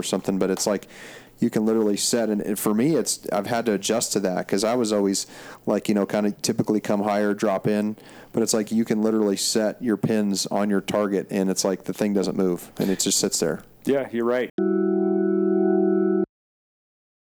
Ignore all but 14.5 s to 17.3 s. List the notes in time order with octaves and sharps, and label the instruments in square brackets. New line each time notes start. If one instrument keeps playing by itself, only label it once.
[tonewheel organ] G3 E4 F#4